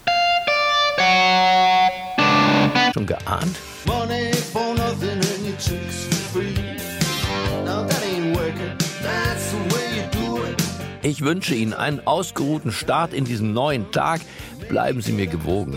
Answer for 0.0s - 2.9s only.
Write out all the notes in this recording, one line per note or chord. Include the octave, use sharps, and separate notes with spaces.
F5
D5
C#5 F#5
C#2 D4
B3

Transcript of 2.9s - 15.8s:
schon geahnt? Money for nothing and your chicks for free. Now that ain't working. That's the way you do it. Ich wünsche Ihnen einen ausgeruhten Start in diesen neuen Tag. Bleiben Sie mir gewogen.